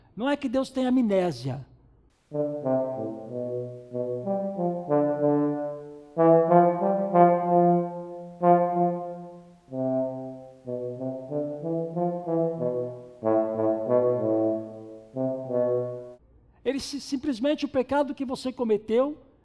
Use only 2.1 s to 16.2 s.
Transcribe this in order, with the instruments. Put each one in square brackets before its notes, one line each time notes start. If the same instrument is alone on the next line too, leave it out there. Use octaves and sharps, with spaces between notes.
[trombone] D3
C3
A2
B2
B2
G3
F3
D3
D3
E3
F3
G3
F3
F3
F3
F3
C3
B2
C3
D3
E3
F3
E3
B2
A2
A2
B2
A2
C3
B2